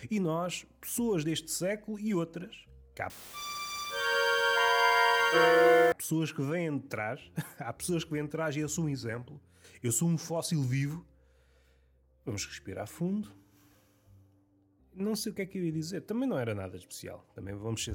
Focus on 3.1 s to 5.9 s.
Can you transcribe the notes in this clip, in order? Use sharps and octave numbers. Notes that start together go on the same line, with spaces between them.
D6
A#4 C#5 G6
F5 A#5 B5
E3 F4